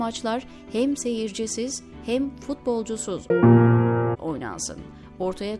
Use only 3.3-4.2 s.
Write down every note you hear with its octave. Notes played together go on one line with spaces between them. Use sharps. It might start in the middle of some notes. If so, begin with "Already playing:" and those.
Already playing: F3 A#4
A#2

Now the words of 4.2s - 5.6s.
oynansın. Ortaya